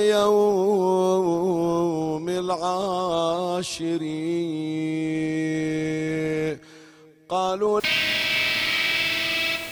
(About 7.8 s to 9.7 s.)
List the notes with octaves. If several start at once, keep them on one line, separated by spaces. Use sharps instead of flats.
D#4 E4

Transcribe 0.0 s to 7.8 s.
يوم العاشر قالوا